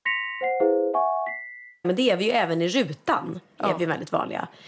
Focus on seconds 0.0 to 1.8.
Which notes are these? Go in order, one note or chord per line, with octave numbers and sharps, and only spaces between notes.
C6 A#6 B6 C#7 F7
C5 F#5 C7
E4 G#4 B4 C5 F5
E5 F#5 G#5 C#6
B6 C7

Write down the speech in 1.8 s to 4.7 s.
Men det är vi ju även i rutan. Är vi väldigt vanliga.